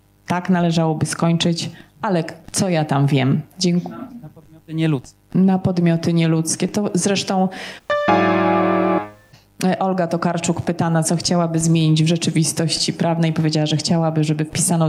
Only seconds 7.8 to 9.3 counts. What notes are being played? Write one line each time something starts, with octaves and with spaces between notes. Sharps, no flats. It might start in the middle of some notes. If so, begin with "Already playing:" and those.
D5 A6
G#2 F#3 E4 D5 F5 G#5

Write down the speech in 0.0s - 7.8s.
tak należałoby skończyć, ale co ja tam wiem? Dziękuję. Na podmioty nieludzkie. Na podmioty nieludzkie. To zresztą